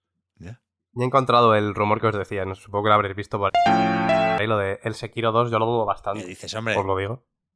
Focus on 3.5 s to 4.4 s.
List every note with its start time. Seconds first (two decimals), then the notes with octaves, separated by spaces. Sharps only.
3.55 F5
3.66 A2 F3 A3 C#4 G5
4.09 E5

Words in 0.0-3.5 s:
Ya. Y he encontrado el rumor que os decía, no supongo que lo habréis visto por